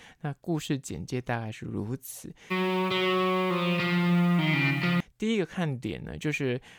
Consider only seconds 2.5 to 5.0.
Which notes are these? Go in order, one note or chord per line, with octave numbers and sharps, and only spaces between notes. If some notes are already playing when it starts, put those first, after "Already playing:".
Already playing: F#3
F#3
F3
F3
D#3
C#3
F3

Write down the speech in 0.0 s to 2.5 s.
那故事简介大概是如此。